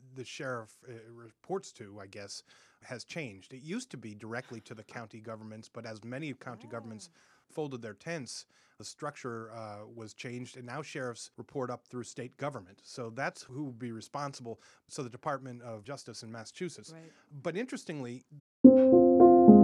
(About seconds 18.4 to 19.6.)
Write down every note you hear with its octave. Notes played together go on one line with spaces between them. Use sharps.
C4
F4
F4
G#3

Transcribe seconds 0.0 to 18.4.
the sheriff uh, reports to, I guess, has changed. It used to be directly to the county governments, but as many county governments folded their tents, the structure uh, was changed, and now sheriffs report up through state government. So that's who would be responsible. So the Department of Justice in Massachusetts. Right. But interestingly,